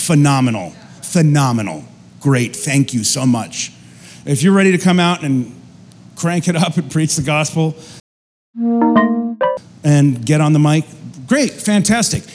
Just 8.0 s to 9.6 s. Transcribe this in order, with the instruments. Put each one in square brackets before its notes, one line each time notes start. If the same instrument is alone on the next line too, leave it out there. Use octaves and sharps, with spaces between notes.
[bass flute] A#3
[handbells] D#4
A3 C6 A#6
C5 D5 B5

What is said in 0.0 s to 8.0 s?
Phenomenal. Phenomenal. Great. Thank you so much. If you're ready to come out and crank it up and preach the gospel